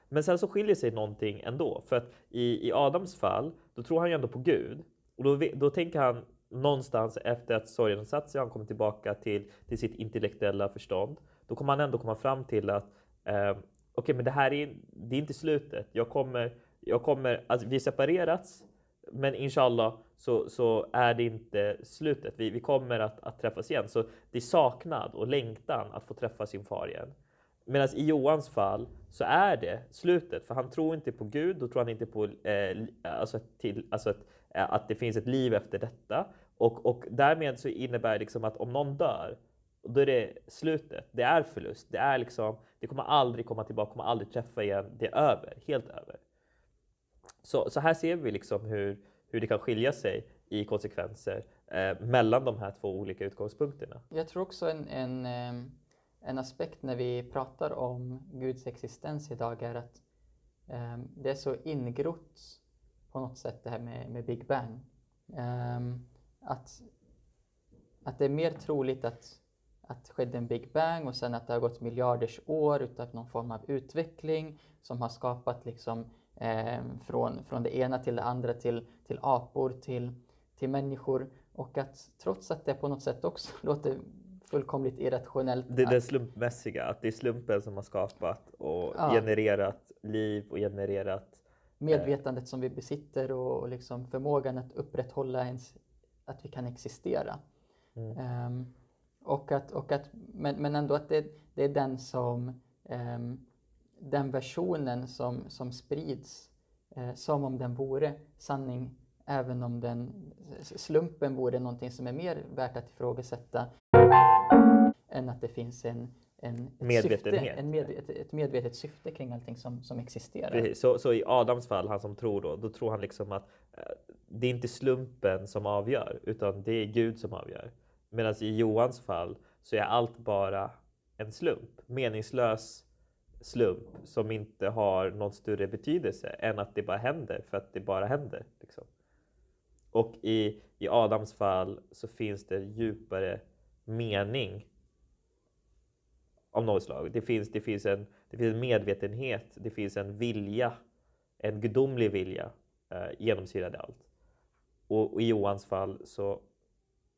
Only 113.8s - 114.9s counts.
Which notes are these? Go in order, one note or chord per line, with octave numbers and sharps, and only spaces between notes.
G2 C3 F#4 A#4 B4 F5
G5 A5 C6
A3 A#3 C#4 F#5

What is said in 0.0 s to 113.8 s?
Men sen så skiljer sig någonting ändå, för att i, i Adams fall, då tror han ju ändå på Gud. Och då, då tänker han någonstans efter att sorgen har satt sig, han kommer tillbaka till, till sitt intellektuella förstånd. Då kommer han ändå komma fram till att eh, okej, men det här är, det är inte slutet. Jag kommer, jag kommer, alltså vi har separerats, men inshallah så, så är det inte slutet. Vi, vi kommer att, att träffas igen. Så det är saknad och längtan att få träffa sin far igen. Medan i Johans fall så är det slutet, för han tror inte på Gud, då tror han inte på eh, alltså till, alltså att, eh, att det finns ett liv efter detta. Och, och därmed så innebär det liksom att om någon dör, då är det slutet. Det är förlust. Det är liksom, det kommer aldrig komma tillbaka, kommer aldrig träffa igen. Det är över, helt över. Så, så här ser vi liksom hur, hur det kan skilja sig i konsekvenser eh, mellan de här två olika utgångspunkterna. Jag tror också en, en, eh en aspekt när vi pratar om Guds existens idag är att um, det är så ingrott på något sätt det här med, med Big Bang. Um, att, att det är mer troligt att, att det skedde en Big Bang och sen att det har gått miljarders år utav någon form av utveckling som har skapat liksom ehm, från, från det ena till det andra till, till apor till, till människor och att trots att det på något sätt också låter fullkomligt irrationellt Det, det slumpmässiga, att det är slumpen som har skapat och Ja. genererat liv och genererat medvetandet som vi besitter och, och liksom förmågan att upprätthålla ens, att vi kan existera. Ehm, och att, och att, men, men ändå att det, det är den som ehm, den versionen som, som sprids eh, som om den vore sanning även om den slumpen vore någonting som är mer värt att ifrågasätta